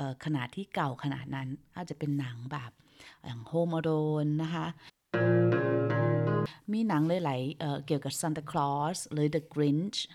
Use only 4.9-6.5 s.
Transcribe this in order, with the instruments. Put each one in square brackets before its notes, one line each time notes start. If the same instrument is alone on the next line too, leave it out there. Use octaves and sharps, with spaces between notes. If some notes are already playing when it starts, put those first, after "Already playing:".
[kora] A#2 [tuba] F3
[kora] A#2 [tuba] C#3
[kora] A#2 [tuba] D#3
[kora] G#3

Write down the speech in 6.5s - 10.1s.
มีหนังหลายๆเเกี่ยวกับซานตาคลอสหรือ The Grinch